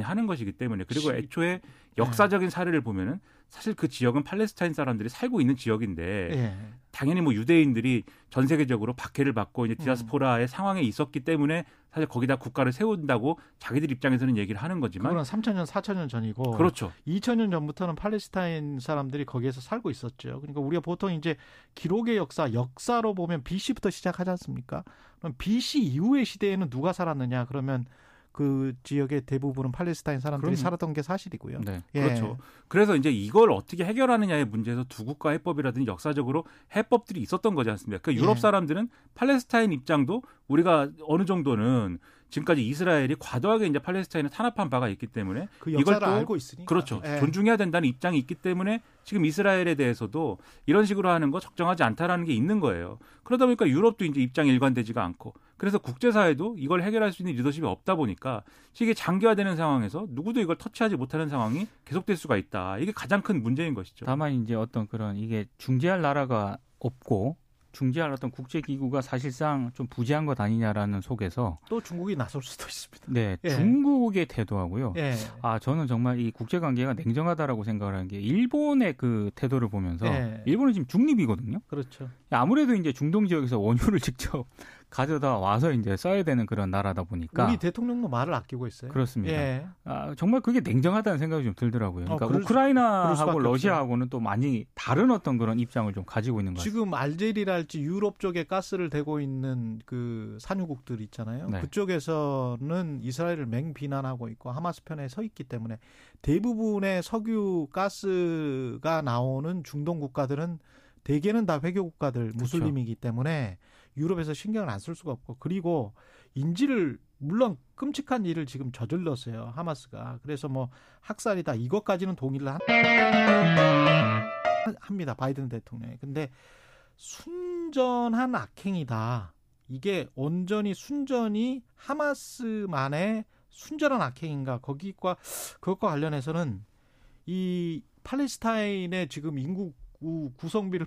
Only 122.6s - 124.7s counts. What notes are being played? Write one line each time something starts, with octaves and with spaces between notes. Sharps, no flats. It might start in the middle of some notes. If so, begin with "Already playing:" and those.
Already playing: B4 C#5
A#3 D#5 F5
A#3 D#5 F5
A3 E5 F#5
A3 D#5 F5
G#3 D5 E5
E3
D#3 C#5 D#5
D3
D#3 D5 E5
A2
D#5 F5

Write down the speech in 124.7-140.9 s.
합니다 바이든 대통령이. 근데 순전한 악행이다. 이게 온전히 순전히 하마스만의 순전한 악행인가? 거기과 그것과 관련해서는 이 팔레스타인의 지금 인구 구- 구성비를